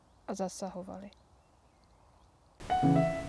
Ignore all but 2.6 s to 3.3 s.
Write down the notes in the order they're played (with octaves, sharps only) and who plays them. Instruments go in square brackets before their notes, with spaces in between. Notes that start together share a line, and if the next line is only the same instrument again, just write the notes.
[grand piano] F#5
C#3 E3
E5